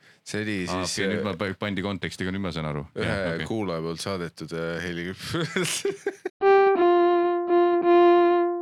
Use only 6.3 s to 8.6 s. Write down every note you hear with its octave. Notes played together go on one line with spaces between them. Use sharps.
G4
F4
F4
F4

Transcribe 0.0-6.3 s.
See oli siis okei, nüüd ma äh, pandi konteksti ka, nüüd ma saan aru. ühe okay. kuulaja poolt saadetud äh, heliklipp.